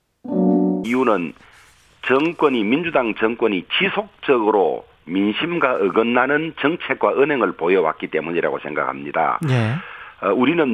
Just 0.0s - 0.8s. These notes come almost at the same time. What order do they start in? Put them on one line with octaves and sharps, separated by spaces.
B3 D4 F#3 A#3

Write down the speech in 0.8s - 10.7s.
이유는 정권이 민주당 정권이 지속적으로 민심과 어긋나는 정책과 은행을 보여왔기 때문이라고 생각합니다. 예. 어, 우리는